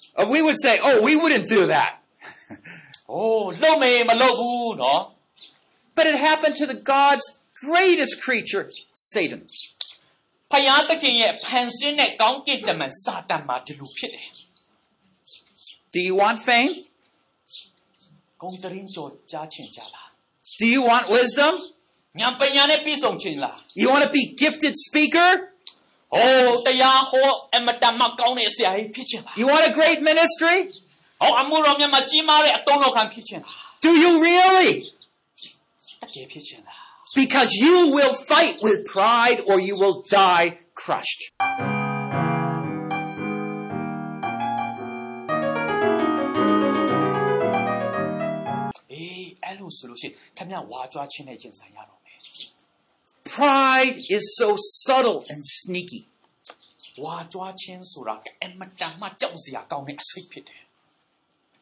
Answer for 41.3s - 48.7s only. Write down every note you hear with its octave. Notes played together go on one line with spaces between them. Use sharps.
G5
C#3 G#3 B3
C#3 E3 A#3
D#3 G3 B3
G5
D#3 G#3 B3
D#3 G3 A#3
A#2 A#3 G5
G#5
G5
B2 A#3
D#3 A#3 D#5
C#5
A#4
G#4
B2 A#3 E4
D#4
C#4
B2 G#3 B3 D#4
D#4
C#4
D#4
C#3 G3 B3 D#4
G4
G#4
B4
A#2 G3 B3 E5
G5
D#5
C#5
D#3 G3 A#3 D#5
E5
C#3 G3 A#3 G#5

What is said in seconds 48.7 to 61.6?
။အေးအဲ့လိုဆိုလို့ရှိရင်ခင်ဗျဝါကြွားခြင်းနဲ့ရင်ဆိုင်ရတော့မယ် Pride is so subtle and sneaky. ။ဝါကြွားခြင်းဆိုတာကအမတန်မှကြောက်စရာကောင်းတဲ့အစိတ်ဖြစ်တယ်